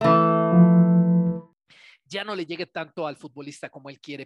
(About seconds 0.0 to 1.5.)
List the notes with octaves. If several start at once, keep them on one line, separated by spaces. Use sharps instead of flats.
E3 A3
F3